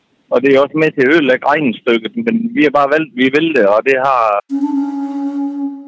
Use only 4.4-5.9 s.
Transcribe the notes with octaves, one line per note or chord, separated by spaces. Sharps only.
C#4
D4
C#4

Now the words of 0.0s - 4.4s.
Og det er også med til at ødelægge regnestykket, men vi har bare valgt, vi vil det, og det har